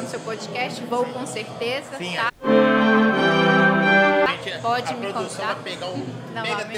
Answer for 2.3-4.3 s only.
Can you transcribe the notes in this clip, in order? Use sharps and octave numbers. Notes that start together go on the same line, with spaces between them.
D3 A3 C4 C5
G5
E3 G3 C4 G5
G3 D4 G5